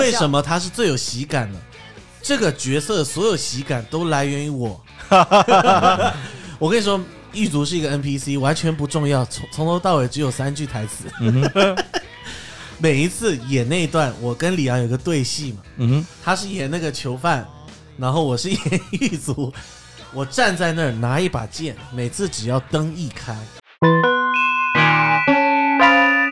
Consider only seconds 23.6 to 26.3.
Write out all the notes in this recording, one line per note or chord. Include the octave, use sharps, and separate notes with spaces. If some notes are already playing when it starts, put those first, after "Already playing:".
E3 B4 C6 A6
B3 F#6
D#7 E7
A#2 D#3 B6 D7
C#4 A5
C5 F5 B5 D#6 A6 D7 F7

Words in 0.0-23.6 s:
为什么他是最有喜感的？这个角色所有喜感都来源于我。我跟你说，狱卒是一个 NPC，完全不重要，从从头到尾只有三句台词。嗯，每一次演那一段，我跟李阳有个对戏嘛，嗯哼，他是演那个囚犯，然后我是演狱卒，我站在那儿拿一把剑，每次只要灯一开，